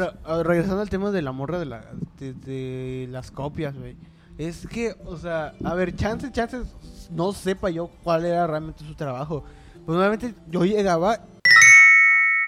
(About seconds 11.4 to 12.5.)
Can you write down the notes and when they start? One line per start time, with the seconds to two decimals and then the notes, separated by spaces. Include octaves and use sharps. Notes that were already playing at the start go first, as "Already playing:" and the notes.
11.45 B6
11.51 A#6
11.56 E6
11.62 C#7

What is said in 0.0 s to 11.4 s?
Pero ah, regresando al tema de la morra de, la, de, de las copias, güey. Es que, o sea, a ver, chance, chance, no sepa yo cuál era realmente su trabajo. Pues nuevamente yo llegaba